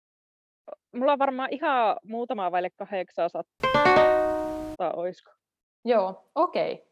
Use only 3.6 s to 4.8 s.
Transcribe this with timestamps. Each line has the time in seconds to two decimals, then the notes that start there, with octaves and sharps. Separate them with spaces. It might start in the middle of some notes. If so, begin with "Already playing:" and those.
3.63 C5
3.74 D4
3.85 F#4
3.96 D#4